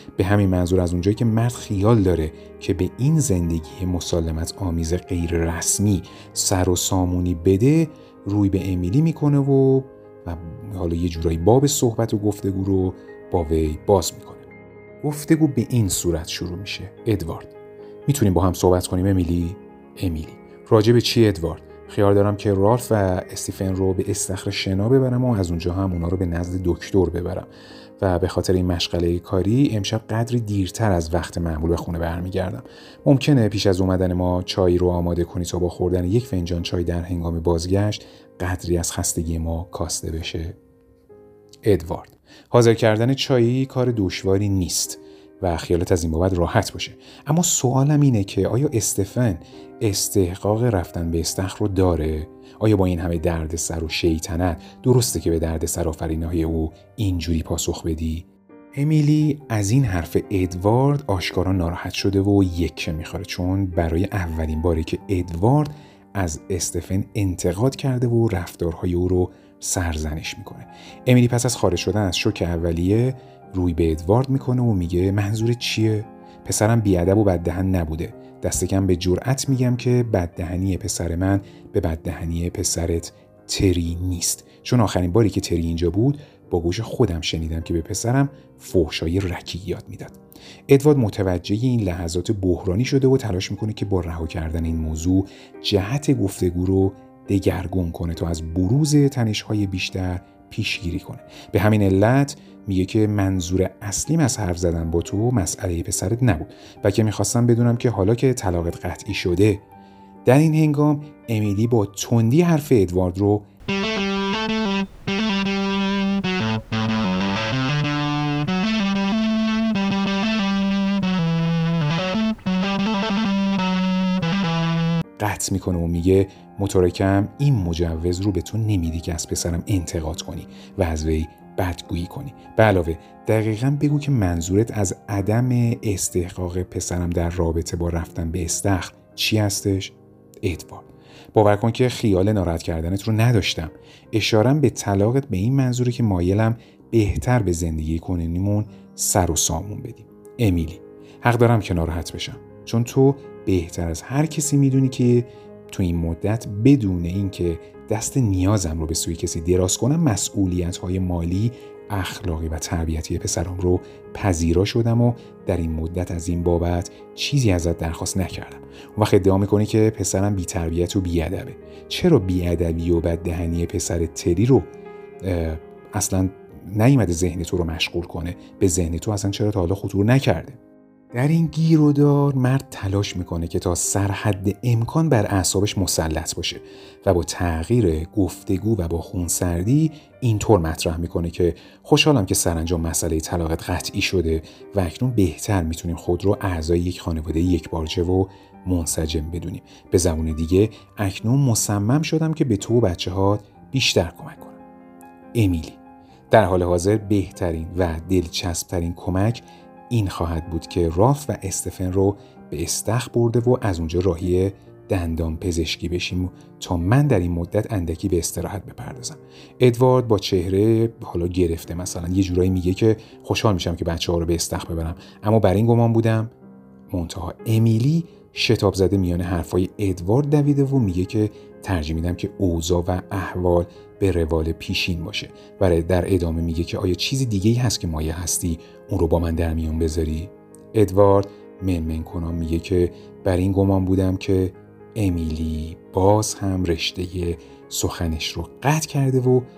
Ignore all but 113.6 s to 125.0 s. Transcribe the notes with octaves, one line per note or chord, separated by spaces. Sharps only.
G3
A3
G3
A3
A3
G3
G3
A3
G3
G3
F#3
A2
A2
A2
F#2
G2
A2
C3
D3
D3
F#3
A3
G3
G3
A3
G3
G3
G3
A3
G3
F#3
E3
D3
E3
F#3
A3
F#3
G3
G3
A3
G3
A3
G3
A3
G3
F#3
E3
G3
E3